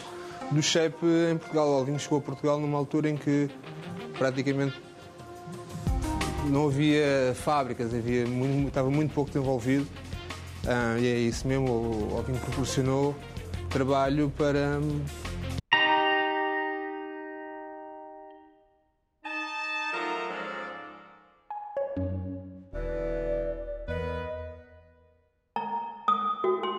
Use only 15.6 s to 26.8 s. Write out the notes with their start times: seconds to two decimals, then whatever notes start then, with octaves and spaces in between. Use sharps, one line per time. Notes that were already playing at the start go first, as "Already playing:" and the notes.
15.73 D#4 G4 A#5
19.24 D#4 A5
19.93 F3 F#3 A3 A#4 A#5
20.29 G#2 F3 C#4 A4 D5
21.50 G#5
21.77 C#5
21.96 F#2
22.73 D#1 B2 D3 E3 D5
23.88 E2 B3 A#4 B4 D#5
25.56 A#5
26.08 D#6
26.44 F#4
26.63 C6